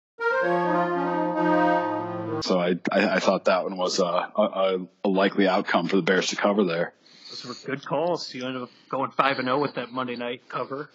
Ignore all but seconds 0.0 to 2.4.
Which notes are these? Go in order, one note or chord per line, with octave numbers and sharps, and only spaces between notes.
A#4
C5
F3 C#5
D#4
F4
F3
C#4
D#4
F3 D#4
A2
D#3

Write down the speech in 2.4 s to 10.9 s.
So I I, I thought that one was a, a a likely outcome for the Bears to cover there. Those were good calls. You ended up going five and zero with that Monday night cover.